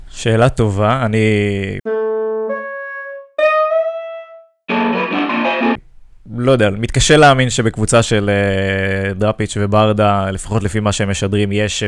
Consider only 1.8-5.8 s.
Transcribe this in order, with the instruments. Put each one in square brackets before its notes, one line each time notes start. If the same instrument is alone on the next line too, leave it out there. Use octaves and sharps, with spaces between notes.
[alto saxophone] A3
C#5
D#5
E5
[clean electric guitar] F#3 A#3 G#4 A4 C#5 A5
F#3 A#4 B4
F#2 A2 F#3 G3 D4 F#5
F2 A#2 D4 C6
C5 E5 G#5
A#3 C4 F4 G#4 A4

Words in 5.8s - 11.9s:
לא יודע, מתקשה להאמין שבקבוצה של אה, דראפיץ' וברדה, לפחות לפי מה שהם משדרים, יש